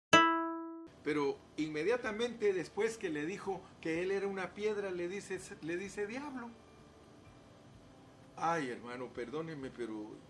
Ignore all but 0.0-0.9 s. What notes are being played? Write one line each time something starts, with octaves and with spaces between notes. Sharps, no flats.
E4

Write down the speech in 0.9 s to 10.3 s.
Pero inmediatamente después que le dijo que él era una piedra, le dice, le dice diablo. Ay, hermano, perdónenme, pero